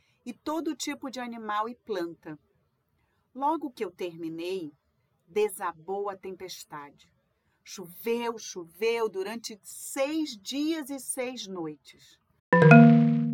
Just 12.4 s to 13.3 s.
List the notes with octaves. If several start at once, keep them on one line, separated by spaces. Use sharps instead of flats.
F3
D#3
A#3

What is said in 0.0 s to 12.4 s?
e todo tipo de animal e planta. Logo que eu terminei, desabou a tempestade. Choveu, choveu durante seis dias e seis noites.